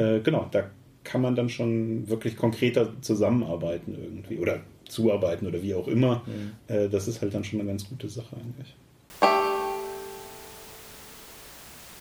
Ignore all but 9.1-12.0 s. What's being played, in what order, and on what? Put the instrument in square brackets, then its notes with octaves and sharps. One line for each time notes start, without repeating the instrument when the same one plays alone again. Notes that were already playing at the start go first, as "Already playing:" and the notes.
[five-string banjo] A3 G4 E5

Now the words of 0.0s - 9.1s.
Äh, genau, da kann man dann schon wirklich konkreter zusammenarbeiten irgendwie oder zuarbeiten oder wie auch immer. Mhm. Äh, das ist halt dann schon eine ganz gute Sache eigentlich.